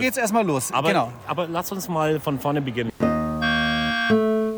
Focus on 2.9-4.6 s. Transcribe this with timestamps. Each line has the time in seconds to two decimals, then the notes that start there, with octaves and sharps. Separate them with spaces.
3.00 D#2 D#4 D#5
3.41 A#3 C#6 G6
4.10 A3